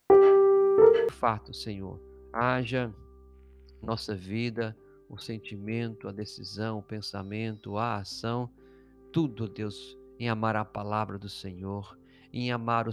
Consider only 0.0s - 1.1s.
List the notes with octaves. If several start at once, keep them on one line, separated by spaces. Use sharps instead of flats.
G4
A4
A#4